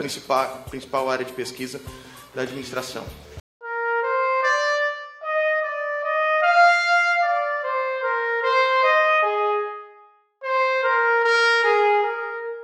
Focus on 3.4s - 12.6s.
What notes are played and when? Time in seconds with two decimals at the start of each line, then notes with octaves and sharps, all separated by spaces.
3.63 A#4
4.03 C5
4.43 D5
5.23 D#5
5.63 D5
6.03 D#5
6.43 F5
7.23 D5
7.63 C5
8.03 A#4
8.43 C5
8.83 D#5
9.23 G#4
10.43 C5
10.83 A#4
11.24 A#4
11.64 G#4
12.03 A#4